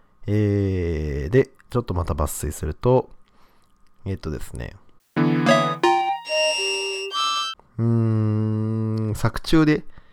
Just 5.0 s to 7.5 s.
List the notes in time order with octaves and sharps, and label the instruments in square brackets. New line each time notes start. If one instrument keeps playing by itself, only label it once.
[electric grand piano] D3 E3 B3
[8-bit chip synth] A#3 C#5 E5 [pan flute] D#6
[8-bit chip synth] F4 [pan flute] G5 [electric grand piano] A#5
[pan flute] D#5 [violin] E7 F7
[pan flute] G4
[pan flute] D6 [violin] E6 G6